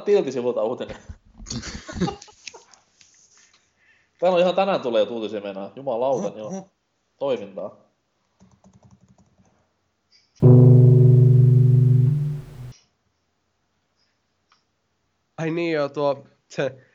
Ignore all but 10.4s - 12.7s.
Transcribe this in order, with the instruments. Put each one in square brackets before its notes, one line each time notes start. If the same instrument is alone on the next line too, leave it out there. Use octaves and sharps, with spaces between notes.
[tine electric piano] B2 D3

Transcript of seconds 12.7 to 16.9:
Ai niin joo, tuo se